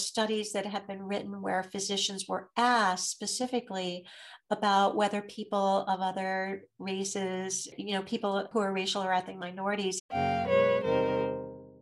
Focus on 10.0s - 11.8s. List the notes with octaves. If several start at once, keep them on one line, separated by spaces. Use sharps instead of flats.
F#2 C#3 F#3 A#3 F5 G5
B2 G#3 B4 C#5
E2 C3 D#3 G3 A#4 C5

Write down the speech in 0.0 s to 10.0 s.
studies that have been written where physicians were asked specifically about whether people of other races, you know, people who are racial or ethnic minorities